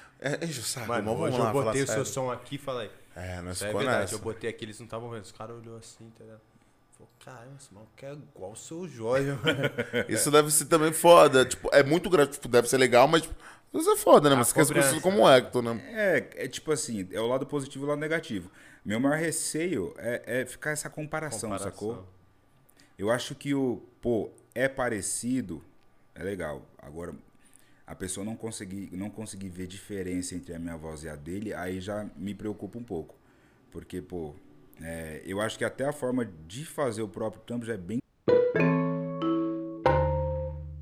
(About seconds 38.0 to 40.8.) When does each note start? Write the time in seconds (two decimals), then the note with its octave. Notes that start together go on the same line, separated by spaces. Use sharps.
38.29 A#4 B4
38.56 E3 C4 A4 C#5
39.22 E4
39.86 D#2 D3 C5 A5 A#5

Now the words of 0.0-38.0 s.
É, o saco, Mano, mas vamos hoje lá, eu botei o falar seu sério. som aqui e falei. É, nós Isso é verdade, nessa. eu botei aqui, eles não estavam vendo. Os caras olhou assim, entendeu? Falou, caramba, esse maluco é igual o seu Jorge, mano. Isso deve ser também foda. Tipo, é muito grande, tipo, deve ser legal, mas tipo, isso é foda, né? Mas você quer ser cobrança. conhecido como Hector, né? É, é tipo assim, é o lado positivo e o lado negativo. Meu maior receio é, é ficar essa comparação, Comparação. sacou? Eu acho que o, pô, é parecido, é legal. Agora, a pessoa não conseguir, não conseguir ver diferença entre a minha voz e a dele, aí já me preocupa um pouco. Porque, pô, é, eu acho que até a forma de fazer o próprio trampo já é bem